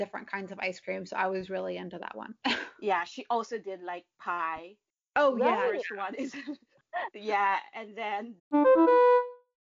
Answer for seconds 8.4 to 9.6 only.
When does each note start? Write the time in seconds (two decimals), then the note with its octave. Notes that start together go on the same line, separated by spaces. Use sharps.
8.53 D4
8.65 C5
8.76 E4
8.87 B4